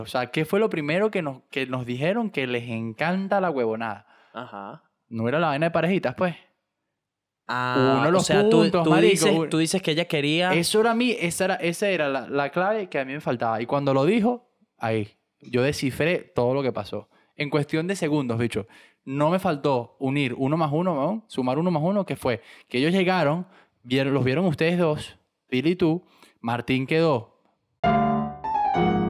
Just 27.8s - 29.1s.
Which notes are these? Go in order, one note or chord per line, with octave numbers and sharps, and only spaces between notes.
D2 D3 G3 F5
A5
G#5
G5
G#1 G#2 F3 A#3 F#5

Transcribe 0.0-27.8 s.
O sea, ¿qué fue lo primero que nos, que nos dijeron que les encanta la huevonada? Ajá. No era la vaina de parejitas, pues. Ah, Uno de los o sea, tú- puntos, tú, marico, dices, tú dices que ella quería... Eso era a mí, esa era, esa era la, la clave que a mí me faltaba. Y cuando lo dijo, ahí, yo descifré todo lo que pasó. En cuestión de segundos, bicho. No me faltó unir uno más uno, ¿no? sumar uno más uno, que fue que ellos llegaron, vieron, los vieron ustedes dos, Pili y tú, Martín quedó,